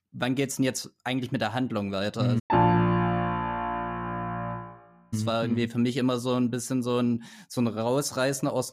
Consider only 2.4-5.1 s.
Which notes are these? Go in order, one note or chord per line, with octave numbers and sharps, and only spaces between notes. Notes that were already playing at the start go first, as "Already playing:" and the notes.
A#1 A#2 D4 D5 G#5 A5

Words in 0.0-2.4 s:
wann geht's denn jetzt eigentlich mit der Handlung weiter? Mhm.